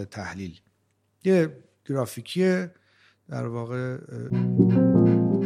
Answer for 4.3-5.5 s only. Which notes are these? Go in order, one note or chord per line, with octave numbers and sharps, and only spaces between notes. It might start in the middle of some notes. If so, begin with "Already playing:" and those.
Already playing: B2 F#3
A#2 F#3
C4
A#2 F3 G#3
G3